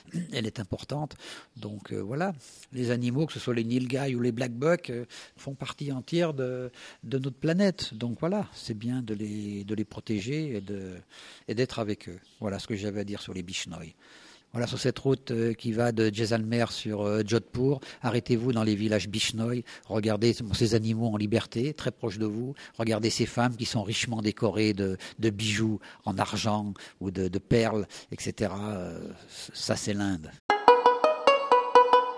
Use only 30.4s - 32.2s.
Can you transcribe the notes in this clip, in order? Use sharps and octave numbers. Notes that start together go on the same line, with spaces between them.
G#4
B4
B4
D#5
C#5
B4
B4
B4